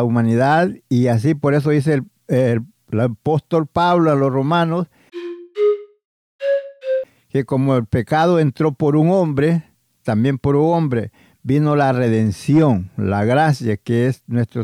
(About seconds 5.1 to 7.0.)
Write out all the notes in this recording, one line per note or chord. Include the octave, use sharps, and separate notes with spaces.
F4
G#4
C#5
C5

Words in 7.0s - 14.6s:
que como el pecado entró por un hombre, también por un hombre vino la redención, la gracia que es nuestro